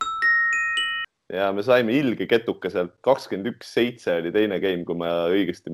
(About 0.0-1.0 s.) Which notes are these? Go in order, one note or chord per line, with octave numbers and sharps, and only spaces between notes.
E6
A#6
D#7
F#7